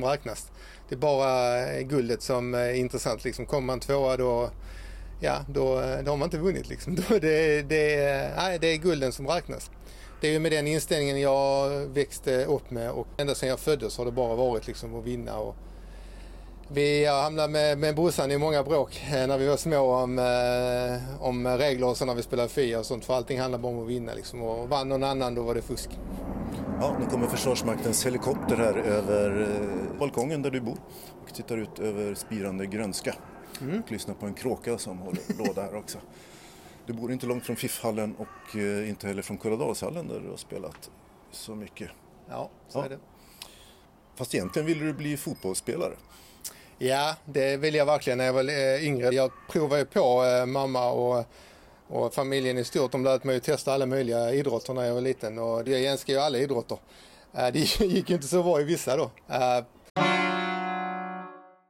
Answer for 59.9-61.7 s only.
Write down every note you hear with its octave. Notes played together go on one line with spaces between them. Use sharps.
F#3 D4 F4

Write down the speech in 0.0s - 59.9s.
räknas. Det är bara eh, guldet som eh, är intressant. Liksom. Kommer man tvåa då, ja, då, eh, då har man inte vunnit. Liksom. Då det, det, nej, det är gulden som räknas. Det är ju med den inställningen jag växte upp med och ända sedan jag föddes har det bara varit liksom att vinna. Och, vi hamnade med, med brorsan i många bråk när vi var små om, om regler och så när vi spelade Fia och sånt. För allting handlar bara om att vinna liksom. Och vann någon annan då var det fusk. Ja, nu kommer Försvarsmaktens helikopter här över eh, balkongen där du bor och tittar ut över spirande grönska. Mm. Och lyssnar på en kråka som håller låda här också. Du bor inte långt från Fiffhallen och eh, inte heller från Kulladalshallen där du har spelat så mycket. Ja, så är det. Fast egentligen ville du bli fotbollsspelare. Ja, det vill jag verkligen när jag var eh, yngre. Jag provade ju på mamma och, och familjen i stort. De lät mig ju testa alla möjliga idrotter när jag var liten och jag älskar ju alla idrotter. Äh, det gick ju inte så bra i vissa då. Äh,